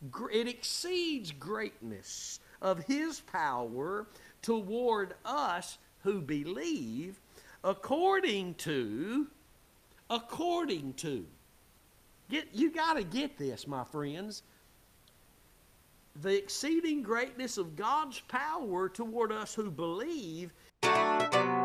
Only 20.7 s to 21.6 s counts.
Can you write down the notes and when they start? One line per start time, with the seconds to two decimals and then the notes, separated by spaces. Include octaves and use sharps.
20.83 F#3 A3 D4 F#4
20.95 E4
21.20 E5
21.32 C3 F#3 B3 D5